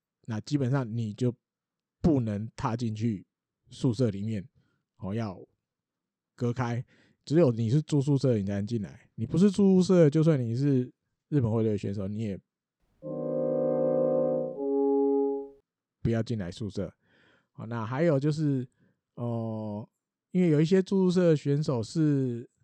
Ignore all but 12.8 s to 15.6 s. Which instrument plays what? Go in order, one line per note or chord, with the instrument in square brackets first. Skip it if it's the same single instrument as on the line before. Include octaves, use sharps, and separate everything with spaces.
[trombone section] D#3 F#3 B3 D4 C5
C#4 G#4